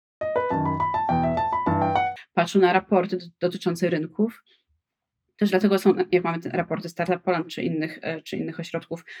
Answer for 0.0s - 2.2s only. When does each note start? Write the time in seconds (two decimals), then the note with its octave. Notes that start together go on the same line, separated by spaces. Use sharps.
0.21 D#5
0.36 B4
0.50 F#2 D#3 A5
0.65 B5
0.80 B5
0.94 A5
1.09 E2 B2 G5
1.23 E5
1.37 A5
1.53 B5
1.66 G2 E3 A5
1.82 G5
1.95 F#5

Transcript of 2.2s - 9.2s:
patrzą na raporty dotyczące rynków. Też dlatego są, jak mamy te raporty Startup Poland czy innych, e, czy innych ośrodków,